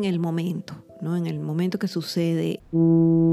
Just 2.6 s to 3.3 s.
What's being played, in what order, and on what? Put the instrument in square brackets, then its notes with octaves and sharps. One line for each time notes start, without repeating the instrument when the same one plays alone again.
[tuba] E3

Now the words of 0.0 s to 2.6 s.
el momento, ¿no? en el momento que sucede